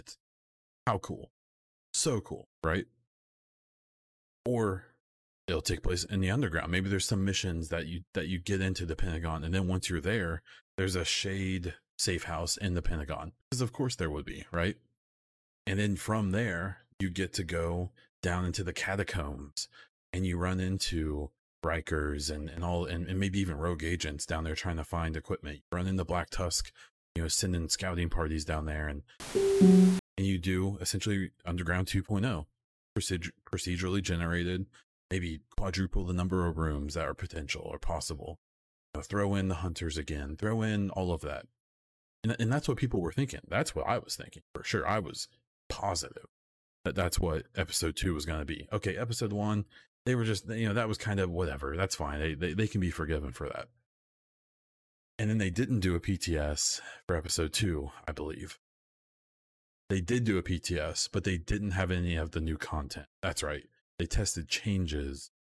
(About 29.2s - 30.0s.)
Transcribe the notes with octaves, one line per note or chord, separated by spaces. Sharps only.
G4
F#3